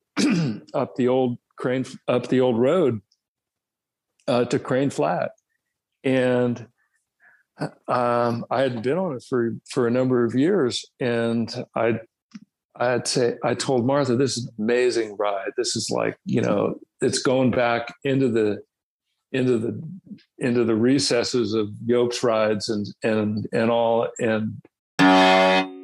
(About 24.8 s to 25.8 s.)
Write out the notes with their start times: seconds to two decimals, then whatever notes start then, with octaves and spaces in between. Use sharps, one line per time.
24.99 F#2